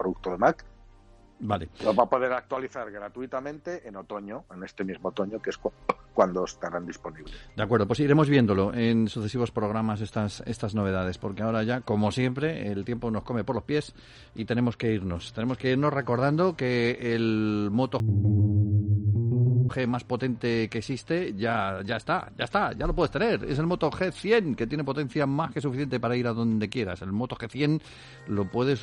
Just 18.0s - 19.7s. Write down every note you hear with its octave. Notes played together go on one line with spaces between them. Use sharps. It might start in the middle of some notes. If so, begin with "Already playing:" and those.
Already playing: A2
G2
G#2
G#2
A#2
B2
C3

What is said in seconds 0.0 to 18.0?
producto de Mac Vale. Lo va a poder actualizar gratuitamente en otoño, en este mismo otoño, que es cuando estarán disponibles. De acuerdo, pues iremos viéndolo en sucesivos programas estas, estas novedades, porque ahora ya, como siempre, el tiempo nos come por los pies y tenemos que irnos. Tenemos que irnos recordando que el Moto